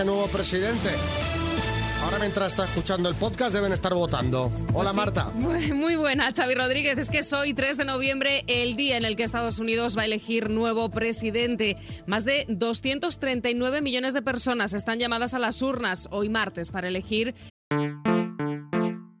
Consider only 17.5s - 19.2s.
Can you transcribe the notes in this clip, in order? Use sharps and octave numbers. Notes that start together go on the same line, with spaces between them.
D3
F3 A3
D3
F3 A3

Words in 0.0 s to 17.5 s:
nuevo presidente. Ahora mientras está escuchando el podcast deben estar votando. Hola Sí. Marta. Muy, muy buena, Xavi Rodríguez. Es que es hoy, 3 de noviembre, el día en el que Estados Unidos va a elegir nuevo presidente. Más de 239 millones de personas están llamadas a las urnas hoy martes para elegir,